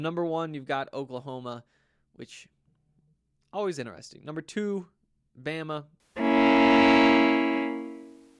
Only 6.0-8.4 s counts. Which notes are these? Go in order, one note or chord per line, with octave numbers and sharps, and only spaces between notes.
A#3 C#4 E4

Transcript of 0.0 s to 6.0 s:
number one, you've got Oklahoma, which always interesting. Number two, Bama.